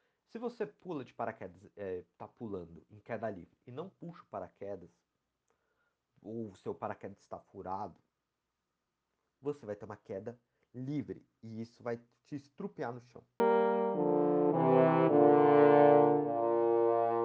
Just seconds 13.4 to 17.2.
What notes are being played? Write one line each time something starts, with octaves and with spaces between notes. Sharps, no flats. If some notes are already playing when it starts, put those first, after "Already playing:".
Already playing: G3 A#3
D3 F3
C3 E3
A#2 D3
A#2